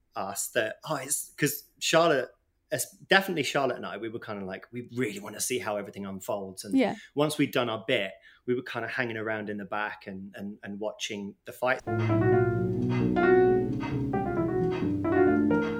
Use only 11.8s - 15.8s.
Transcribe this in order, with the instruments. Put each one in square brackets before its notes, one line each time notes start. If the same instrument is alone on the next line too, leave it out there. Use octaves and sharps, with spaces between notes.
[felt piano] A2 [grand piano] F4
[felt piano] B1 [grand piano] E4
[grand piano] F#4
[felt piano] A#3 [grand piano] F4
[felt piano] F#3
B2
B1
[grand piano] F4
[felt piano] C4 [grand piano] F#4
[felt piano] G#3
C#3
C#2
[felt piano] G3 [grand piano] G4
[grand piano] F4
[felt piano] E3 [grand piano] E4
[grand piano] F#4
[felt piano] E3
G2
[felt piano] D4 [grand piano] E4
[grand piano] F#4
F4
[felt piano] A3 [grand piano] F4
[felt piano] E3 [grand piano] A#4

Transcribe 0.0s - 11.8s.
us that oh, it's because Charlotte. Definitely, Charlotte and I, we were kind of like, we really want to see how everything unfolds. And yeah. once we'd done our bit, we were kind of hanging around in the back and, and and watching the fight